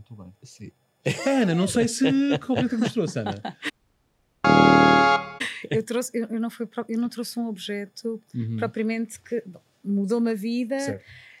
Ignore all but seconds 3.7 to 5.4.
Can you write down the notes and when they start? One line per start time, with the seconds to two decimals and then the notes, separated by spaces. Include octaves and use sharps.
4.44 D#1 G#4 C#5 F5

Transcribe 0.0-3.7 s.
estou bem. Sim. Ana, não sei se qual é que nos trouxe, Ana.